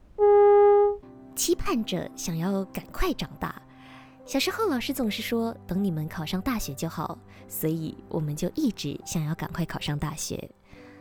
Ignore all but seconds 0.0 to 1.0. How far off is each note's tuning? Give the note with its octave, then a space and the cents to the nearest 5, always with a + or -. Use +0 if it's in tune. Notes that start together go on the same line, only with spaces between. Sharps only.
G#4 -25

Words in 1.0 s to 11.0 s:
期盼着想要赶快长大。小时候，老师总是说等你们考上大学就好，所以我们就一直想要赶快考上大学。